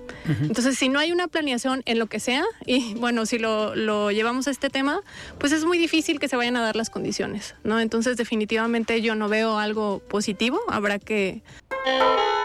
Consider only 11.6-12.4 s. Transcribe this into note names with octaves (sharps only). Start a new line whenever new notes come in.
C5
C4
A4 B4 D#5
G#4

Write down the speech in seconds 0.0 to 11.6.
Entonces, si no hay una planeación en lo que sea, y bueno, si lo, lo, llevamos a este tema, pues es muy difícil que se vayan a dar las condiciones, ¿no? Entonces, definitivamente yo no veo algo positivo, habrá que,